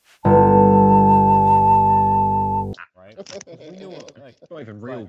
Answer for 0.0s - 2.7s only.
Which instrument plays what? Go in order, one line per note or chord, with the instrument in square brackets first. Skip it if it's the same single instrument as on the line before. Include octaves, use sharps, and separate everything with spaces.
[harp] G1 [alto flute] A5